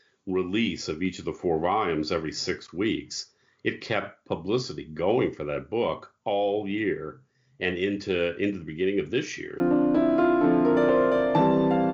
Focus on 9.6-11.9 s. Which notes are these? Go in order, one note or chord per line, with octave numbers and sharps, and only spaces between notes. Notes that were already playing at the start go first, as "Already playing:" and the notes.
Already playing: D3 F3 C4 F4
D4
E4
F4
D3 F3 C4 A4
A#4
D5
C5
D5
E3 G3 C4 A5
F5